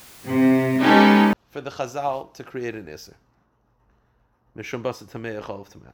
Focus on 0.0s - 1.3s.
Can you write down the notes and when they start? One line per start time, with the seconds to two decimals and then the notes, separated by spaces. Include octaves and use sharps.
0.24 C3
0.79 G#3 B3 C#4 D#4 G4 A4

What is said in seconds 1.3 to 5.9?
for the Chazal to create an iser. Mishum basa tamei echolov tamei.